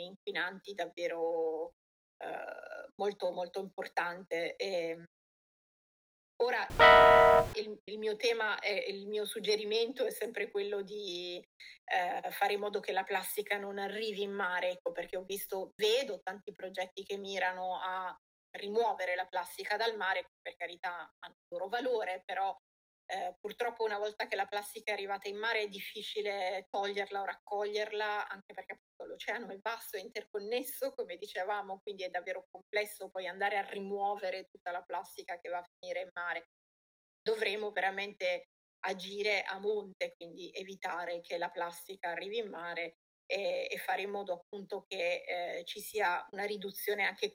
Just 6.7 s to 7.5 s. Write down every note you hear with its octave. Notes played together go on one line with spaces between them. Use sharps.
A#4 D#5 E5 F#5 B5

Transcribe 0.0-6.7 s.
inquinanti davvero eh, molto molto importante. E ora